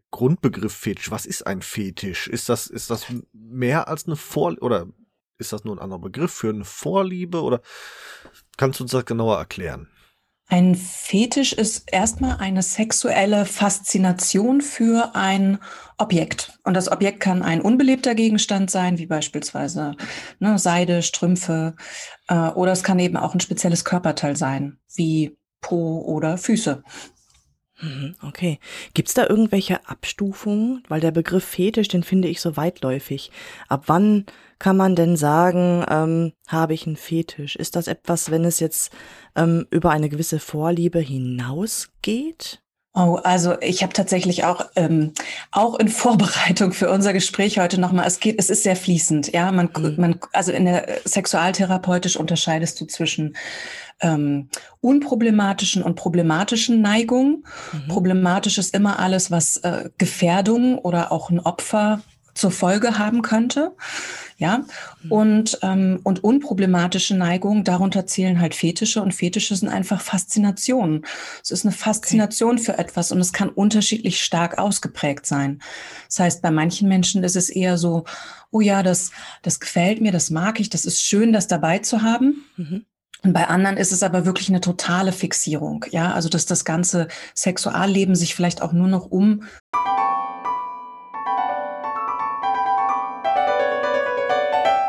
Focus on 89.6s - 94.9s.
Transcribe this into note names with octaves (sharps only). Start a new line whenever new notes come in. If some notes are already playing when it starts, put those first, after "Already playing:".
B5 D6
G5 B5
A5 C#6
B5 D6
A5 C#6
G5 B5
F#5 A5
D5 F#5
A5 C#6
C#6 E6
B5 D6
A5 C#6
G5 B5
G5 B5
G5 B5
A5 C#6
B5 D6
E5 G5
D5 F#5
B4 D5
C#5
C#5
B4 D5
C#5
B4
C#5
D5 F#5
F#5 A5
E5 G5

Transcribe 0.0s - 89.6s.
Grundbegriff Fetisch? Was ist ein Fetisch? Ist das, ist das mehr als eine Vor, oder ist das nur ein anderer Begriff für eine Vorliebe oder kannst du uns das genauer erklären? Ein Fetisch ist erstmal eine sexuelle Faszination für ein Objekt. Und das Objekt kann ein unbelebter Gegenstand sein, wie beispielsweise ne, Seide, Strümpfe, äh, oder es kann eben auch ein spezielles Körperteil sein, wie Po oder Füße. Mhm, okay. Gibt's da irgendwelche Abstufungen? Weil der Begriff Fetisch, den finde ich so weitläufig. Ab wann kann man denn sagen, ähm, habe ich einen Fetisch? Ist das etwas, wenn es jetzt ähm, über eine gewisse Vorliebe hinausgeht? Oh, also ich habe tatsächlich auch ähm, auch in Vorbereitung für unser Gespräch heute nochmal. Es geht, es ist sehr fließend, ja. Man, mhm. man, also in der sexualtherapeutisch unterscheidest du zwischen ähm, unproblematischen und problematischen Neigungen. Mhm. Problematisch ist immer alles, was äh, Gefährdung oder auch ein Opfer zur Folge haben könnte. Ja, mhm. und, ähm, und unproblematische Neigungen, darunter zählen halt Fetische und Fetische sind einfach Faszinationen. Es ist eine Faszination okay. für etwas und es kann unterschiedlich stark ausgeprägt sein. Das heißt, bei manchen Menschen ist es eher so, oh ja, das, das gefällt mir, das mag ich, das ist schön, das dabei zu haben. Mhm. Und bei anderen ist es aber wirklich eine totale Fixierung. Ja, also dass das ganze Sexualleben sich vielleicht auch nur noch um